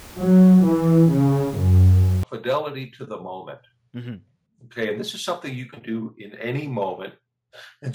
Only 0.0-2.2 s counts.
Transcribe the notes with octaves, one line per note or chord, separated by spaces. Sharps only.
F#3
E3
C#3
F#2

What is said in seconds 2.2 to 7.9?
fidelity to the moment. Mm-hmm. Okay, and this is something you can do in any moment. And